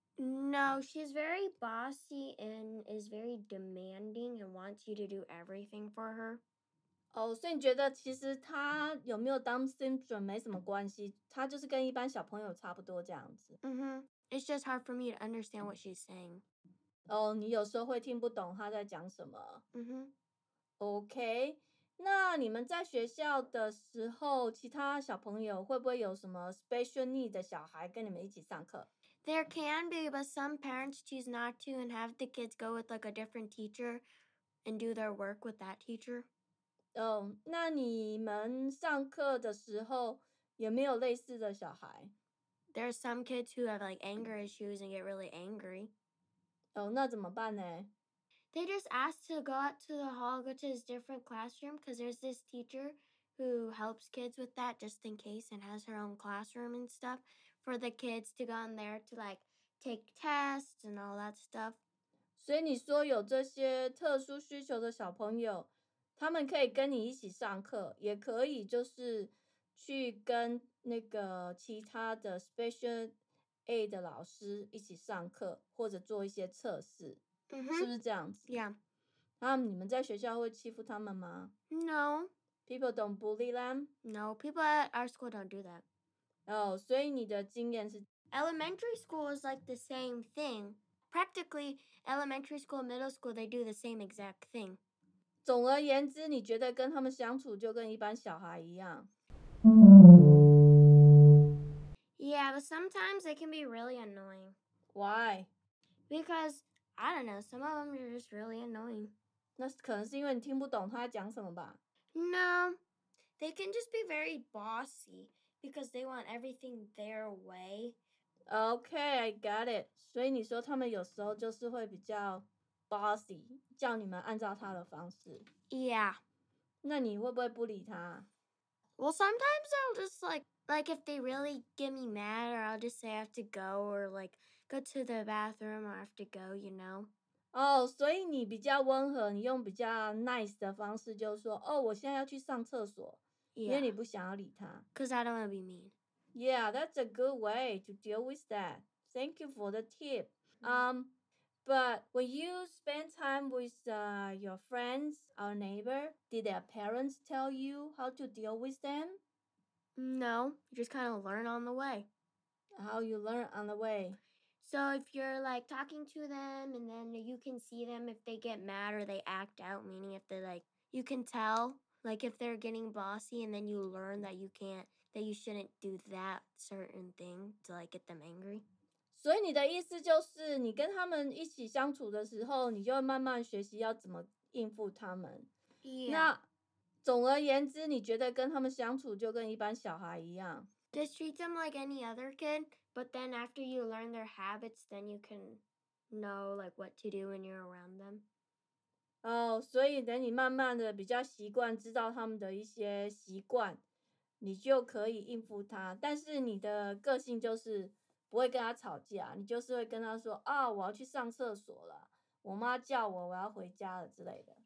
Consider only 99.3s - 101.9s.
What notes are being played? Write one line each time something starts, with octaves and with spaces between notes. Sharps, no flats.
A3
G3
F3
D3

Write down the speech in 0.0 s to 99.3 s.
？No, she's very bossy and is very demanding and wants you to do everything for her. 哦，所以你觉得其实她有没有 Down syndrome 没什么关系，她就是跟一般小朋友差不多这样子。Mm-hmm. It's just hard for me to understand what she's saying. 哦，你有时候会听不懂她在讲什么。Mm-hmm. OK，那你们在学校的时候，其他小朋友会不会有什么 special need 的小孩跟你们一起上课？There can be, but some parents choose not to and have the kids go with like a different teacher and do their work with that teacher. 哦，那你们上课的时候有没有类似的小孩？There's some kids who have like anger issues and get really angry. 哦，那怎么办呢？They just ask to go out to the hall, go to his different classroom because there's this teacher who helps kids with that just in case and has her own classroom and stuff for the kids to go in there to like take tests and all that stuff. 所以你说有这些特殊需求的小朋友，他们可以跟你一起上课，也可以就是 去跟那个其他的 special A 的老师一起上课，或者做一些测试，是 Mm-hmm. 不是这样子？Yeah. 那你们在学校会欺负他们吗 No.？People don't bully them。No, people at our school don't do that. 哦，所以你的经验是 Elementary school is like the same thing. Practically, elementary school, middle school, they do the same exact thing. 总而言之，你觉得跟他们相处就跟一般小孩一样